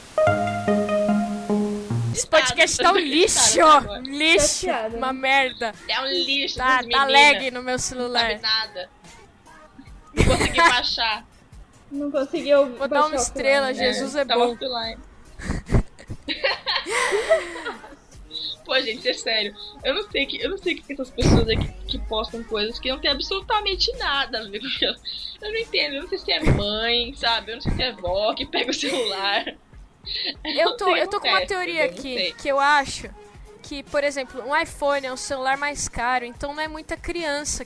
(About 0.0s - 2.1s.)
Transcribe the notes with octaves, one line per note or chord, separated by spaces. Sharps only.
D#5
G#2 F5
F5
G#3 D#5
D#5
G#3 F5
G#3
A#2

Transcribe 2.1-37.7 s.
Esse podcast tá um lixo! agora. Lixo! Uma merda! É um lixo, Tá, essas tá meninas. lag no meu Não sabe celular. nada. Não consegui baixar. Não conseguiu. Vou dar uma estrela. Jesus é tava bom. offline. Pô, gente, é sério. Eu não sei que eu não sei que essas pessoas aqui que postam coisas que não tem absolutamente nada a ver com aquilo. Eu não entendo. Eu não sei se é mãe, sabe? Eu não sei se é vó que pega o celular. Eu tô, sei o eu tô com uma teoria eu aqui, que eu acho que, por exemplo, um iPhone é um celular mais caro, então não é muita criança